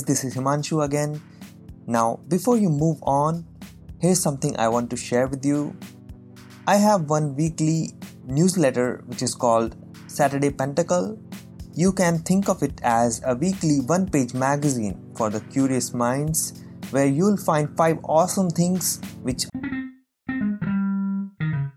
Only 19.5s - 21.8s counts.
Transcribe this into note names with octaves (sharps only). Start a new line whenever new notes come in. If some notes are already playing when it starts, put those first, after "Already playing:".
C4
C#4
C4
C4
G#3
F3
G3
D#3
C#3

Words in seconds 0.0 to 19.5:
this is Himanshu again. Now, before you move on, here's something I want to share with you. I have one weekly newsletter which is called Saturday Pentacle. You can think of it as a weekly one page magazine for the curious minds where you'll find five awesome things which